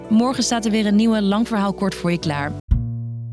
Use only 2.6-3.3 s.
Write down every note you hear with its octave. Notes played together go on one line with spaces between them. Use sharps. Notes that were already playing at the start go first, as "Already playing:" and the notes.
A#2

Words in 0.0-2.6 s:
Morgen staat er weer een nieuwe lang verhaal kort voor je klaar.